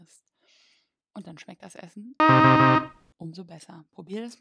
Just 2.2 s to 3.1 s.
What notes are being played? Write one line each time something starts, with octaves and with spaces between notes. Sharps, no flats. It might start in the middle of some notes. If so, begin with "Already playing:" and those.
Already playing: D#4
C3
C3
C3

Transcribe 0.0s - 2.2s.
es. Und dann schmeckt das Essen